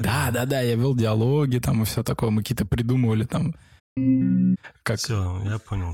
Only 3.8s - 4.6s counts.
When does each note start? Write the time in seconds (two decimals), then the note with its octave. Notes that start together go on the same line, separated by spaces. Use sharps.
3.97 B2 C4
4.21 F#3